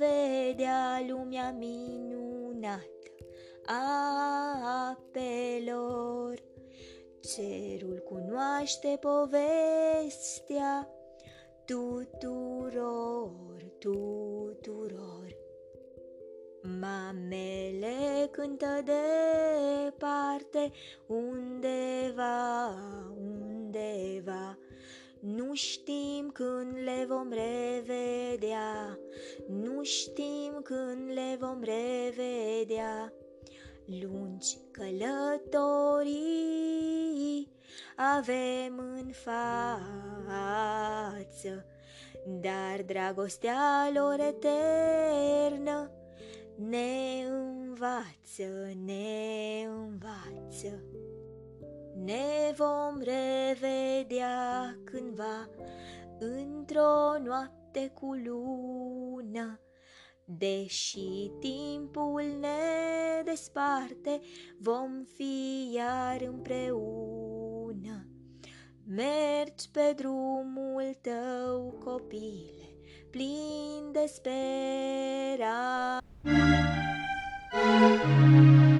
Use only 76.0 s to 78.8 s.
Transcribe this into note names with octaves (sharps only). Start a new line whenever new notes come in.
D#2 D4 F5 G#6 B6
G5
A3 G#4 B4 F5 B5 F#6
C#3 D#4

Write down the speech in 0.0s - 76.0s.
vedea lumea minunată a apelor. Cerul cunoaște povestea tuturor, tuturor. Mamele cântă departe, undeva, undeva, nu știm când le vom revedea, nu știm când le vom revedea. lungi călătorii avem în față, dar dragostea lor eternă ne învață, ne învață. Ne vom revedea cândva într-o noapte cu lună, Deși timpul ne desparte, vom fi iar împreună. Mergi pe drumul tău, copile, plin de speranță